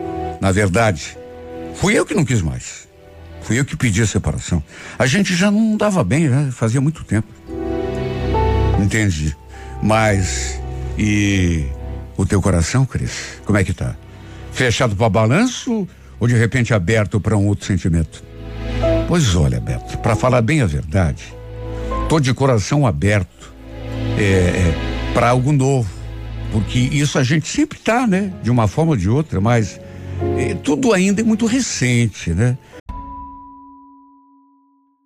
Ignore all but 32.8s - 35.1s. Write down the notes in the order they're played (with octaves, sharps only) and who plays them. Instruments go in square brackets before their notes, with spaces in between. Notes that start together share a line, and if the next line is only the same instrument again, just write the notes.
[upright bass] C#4 [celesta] B5